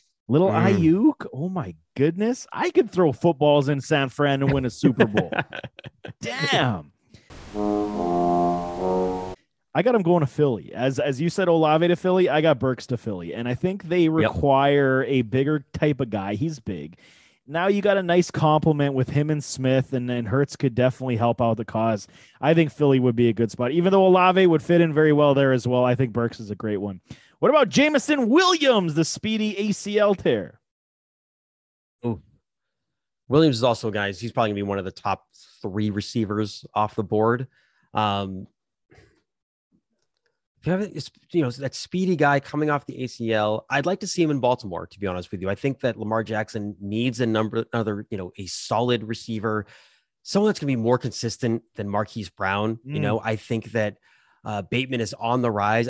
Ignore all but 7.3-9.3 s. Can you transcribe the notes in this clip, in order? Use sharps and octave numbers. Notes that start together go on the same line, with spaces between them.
G#2
F2
F#2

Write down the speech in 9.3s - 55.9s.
I got him going to Philly. As as you said, Olave to Philly. I got Burks to Philly, and I think they require a bigger type of guy. He's big. Now you got a nice compliment with him and Smith, and then Hurts could definitely help out the cause. I think Philly would be a good spot, even though Olave would fit in very well there as well. I think Burks is a great one. What about Jameson Williams, the speedy ACL tear? Williams is also, guys, he's probably gonna be one of the top three receivers off the board. Um, you you know, that speedy guy coming off the ACL, I'd like to see him in Baltimore. To be honest with you, I think that Lamar Jackson needs a number, another, you know, a solid receiver, someone that's gonna be more consistent than Marquise Brown. You Mm. know, I think that uh, Bateman is on the rise.